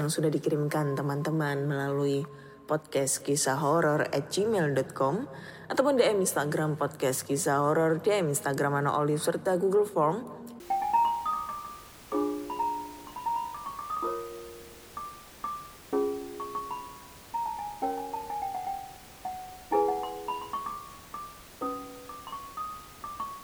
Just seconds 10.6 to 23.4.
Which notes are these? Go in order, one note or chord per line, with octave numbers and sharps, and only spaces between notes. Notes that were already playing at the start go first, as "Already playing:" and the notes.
Already playing: F4
G5
G#5
A#5
C6
D#6
D6
D6
D6
D4 F4 G#4 C#5 D6
B5
A#5
C6
B5
A#5
B5
D6
C#6
D6
D#6
D6
F4 A#4 C#5 D#6
D6
D6
C#4 F4 G#4
C#6
C#6
B5
A#5
A5
G#5
C#4 F#4 A#4 C#5 G5
G#5
A5
G#5
G5
F#5
G5
F#5
E4 G#4 B4 G#5
F#5
C6
B5
C6
C#6
D6
D6
C#4 F#4 B4 D#6
D6
C6
C#6
D#6
D6
C#6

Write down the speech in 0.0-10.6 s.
yang sudah dikirimkan teman-teman melalui podcast kisah horor at gmail.com ataupun DM Instagram podcast kisah horor, DM Instagram Ana Olive serta Google Form